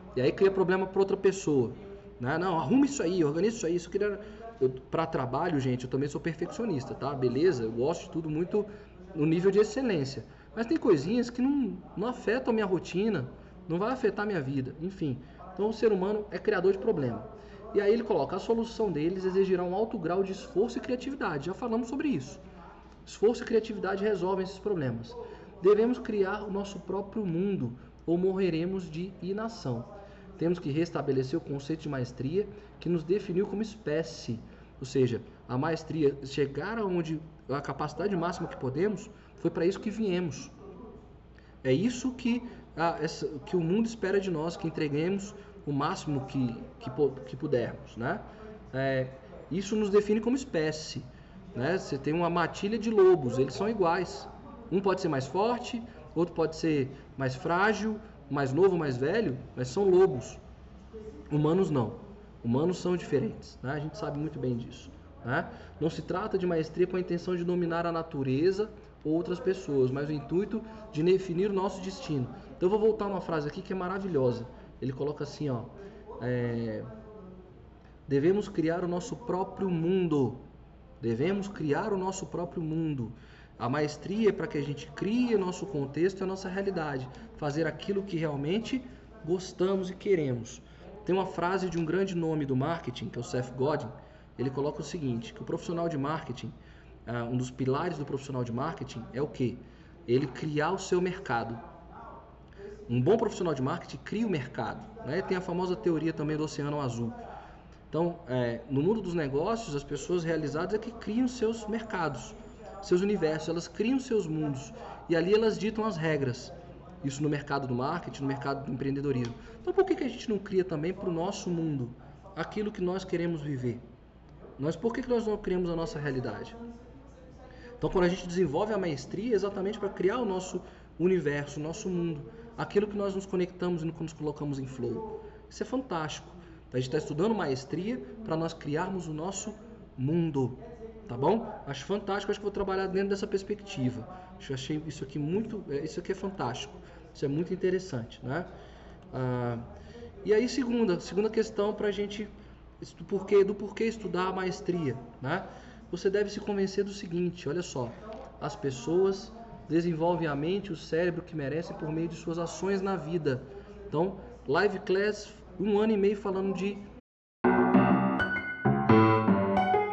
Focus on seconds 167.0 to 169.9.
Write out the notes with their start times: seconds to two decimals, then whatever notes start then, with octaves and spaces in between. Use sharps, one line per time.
167.44 B1
167.58 B1
167.74 C2
167.90 C2
168.19 F#6
168.36 C7
168.65 C#2
168.89 A2
169.28 G2
169.57 F#5
169.74 G#4